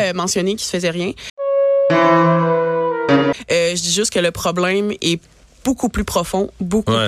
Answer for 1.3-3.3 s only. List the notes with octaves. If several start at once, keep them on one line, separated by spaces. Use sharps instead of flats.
C#5
E3 C5
B4
A#4
C#3